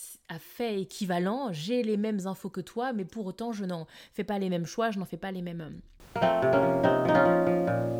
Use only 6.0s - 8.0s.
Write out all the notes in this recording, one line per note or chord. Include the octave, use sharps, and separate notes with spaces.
A#3
F3 A3 C4
C3
A#3 C#4
F3
C3 C4 D#4
F3 D#4
C#4 F4
F3
F3
A#2